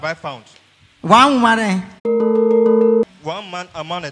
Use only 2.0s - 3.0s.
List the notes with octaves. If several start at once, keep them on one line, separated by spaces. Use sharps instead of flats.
A3 A#4
A3 A4
A4 A#4
A3 A#4
A3 A4
A4 A#4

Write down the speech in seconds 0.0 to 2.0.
I found. One woman, eh,